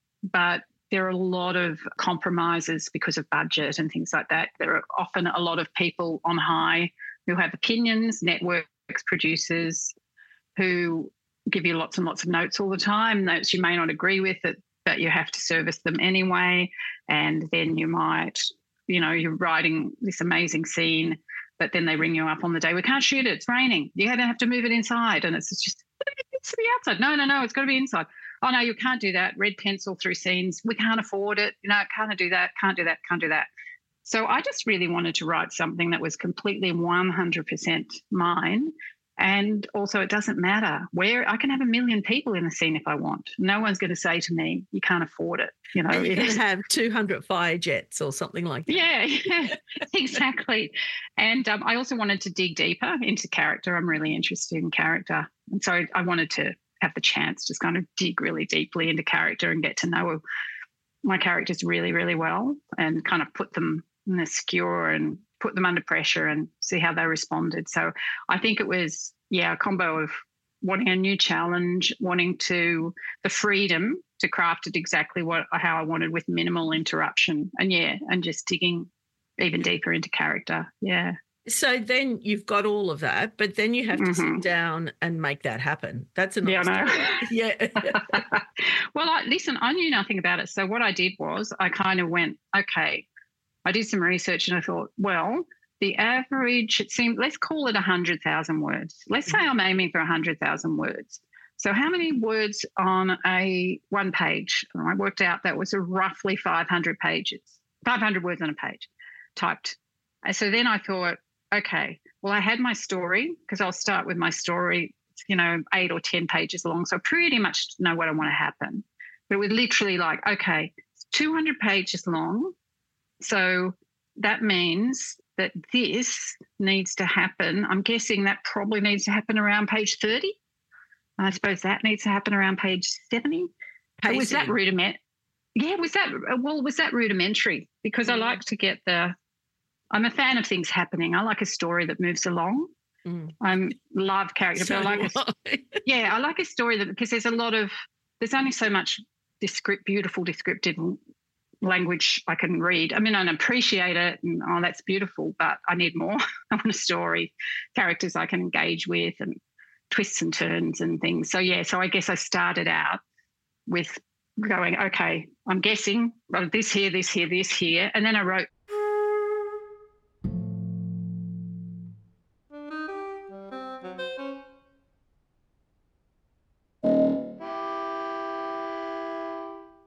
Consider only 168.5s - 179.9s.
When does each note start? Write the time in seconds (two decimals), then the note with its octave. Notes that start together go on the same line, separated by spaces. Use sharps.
168.70 G#4
170.24 A2 F3
172.51 D4
172.70 D#4
172.88 G4
173.31 G3
173.51 C4
173.84 F#3
173.98 C5
174.18 C#4
176.83 D#1 D#5
177.41 E4 G4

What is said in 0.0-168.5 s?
but there are a lot of compromises because of budget and things like that. There are often a lot of people on high who have opinions, networks, producers who give you lots and lots of notes all the time, notes you may not agree with, but you have to service them anyway. And then you might, you know, you're writing this amazing scene, but then they ring you up on the day, we can't shoot it, it's raining. You're to have to move it inside. And it's just, it's to the outside. No, no, no, it's got to be inside. Oh, no, you can't do that. Red pencil through scenes. We can't afford it. You know, can't do that, can't do that, can't do that. So I just really wanted to write something that was completely 100% mine. And also, it doesn't matter where I can have a million people in a scene if I want. No one's going to say to me, you can't afford it. You know, And you can have 200 fire jets or something like that. yeah, yeah, exactly. And um, I also wanted to dig deeper into character. I'm really interested in character. And so I wanted to have the chance to kind of dig really deeply into character and get to know my characters really, really well and kind of put them in a skewer and put them under pressure and see how they responded. So I think it was, yeah, a combo of wanting a new challenge, wanting to the freedom to craft it exactly what how I wanted with minimal interruption. And yeah, and just digging even deeper into character. Yeah. So then you've got all of that, but then you have to sit Mhm. down and make that happen. That's a Yeah, I yeah. well, I, listen, I knew nothing about it. So what I did was I kind of went, okay, I did some research and I thought, well, the average, it seemed, let's call it 100,000 words. Let's say I'm aiming for 100,000 words. So how many words on a one page? And I worked out that was a roughly 500 pages, 500 words on a page typed. And so then I thought, okay, well, I had my story because I'll start with my story, you know, eight or 10 pages long. So I pretty much know what I want to happen. But it was literally like, okay, it's 200 pages long. So that means that this needs to happen. I'm guessing that probably needs to happen around page 30. And I suppose that needs to happen around page 70. But was that Pacing. rudiment? Yeah, was that well? Was that rudimentary? Because I Mm. like to get the. I'm a fan of things happening. I like a story that moves along. Mm. I love character, So but I like a yeah, I like a story that because there's a lot of there's only so much descript, beautiful descriptive language I can read. I mean, I appreciate it, and oh, that's beautiful, but I need more. I want a story, characters I can engage with, and twists and turns and things. So yeah, so I guess I started out with going, okay, I'm guessing well, this here, this here, this here, and then I wrote